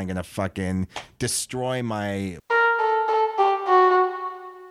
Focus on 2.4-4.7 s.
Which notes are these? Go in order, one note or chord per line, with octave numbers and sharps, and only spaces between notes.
A#4
A4
A4
G4
F#4